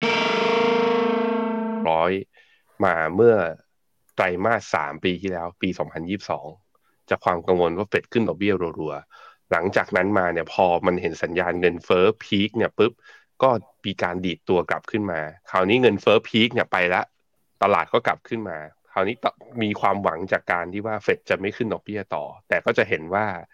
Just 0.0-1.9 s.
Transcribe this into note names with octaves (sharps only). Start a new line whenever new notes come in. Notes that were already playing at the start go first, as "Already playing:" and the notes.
A3 A#4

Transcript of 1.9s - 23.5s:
200 มาเมื่อ ไตรมาส3ปีที่แล้ว ปี 2022 จากความกังวลว่าเฟดขึ้นดอกเบี้ยรัวๆ หลังจากนั้นมาเนี่ยพอมันเห็นสัญญาณเงินเฟ้อพีคเนี่ยปุ๊บ ก็มีการดีดตัวกลับขึ้นมาคราวนี้เงินเฟ้อพีคเนี่ยไปละตลาดก็กลับขึ้นมาคราวนี้มีความหวังจากการที่ว่าเฟดจะไม่ขึ้นดอกเบี้ยต่อ แต่ก็จะเห็นว่า